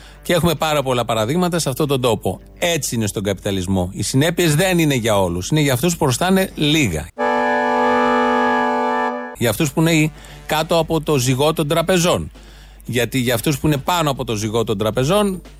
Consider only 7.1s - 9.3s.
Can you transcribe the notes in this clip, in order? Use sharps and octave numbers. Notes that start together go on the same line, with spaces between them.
B3 A4 D5 G#5